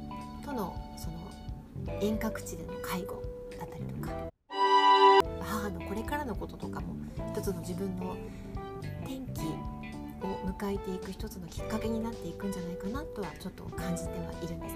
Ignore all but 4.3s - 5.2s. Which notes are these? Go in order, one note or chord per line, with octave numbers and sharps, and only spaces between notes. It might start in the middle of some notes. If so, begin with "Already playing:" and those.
D4 G4 B5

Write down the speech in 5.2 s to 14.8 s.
母のこれからのこととかも一つの自分の転機を迎えていく一つのきっかけになっていくんじゃないかなとはちょっと感じてはいるんです。